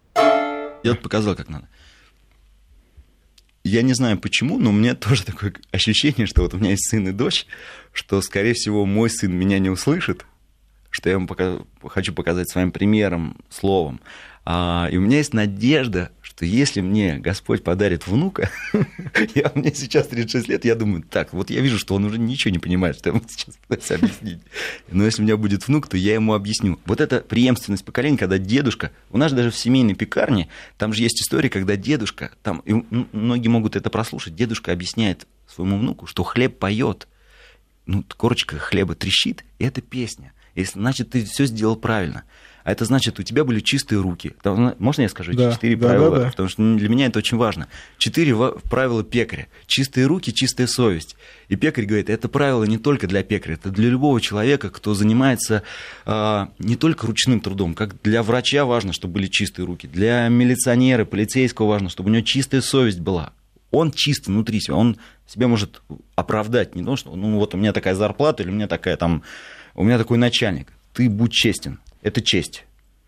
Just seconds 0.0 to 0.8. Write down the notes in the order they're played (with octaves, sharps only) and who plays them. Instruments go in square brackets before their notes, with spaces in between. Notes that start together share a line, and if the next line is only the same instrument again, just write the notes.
[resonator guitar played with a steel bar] C#4 D4 F#4 A4 E5 F5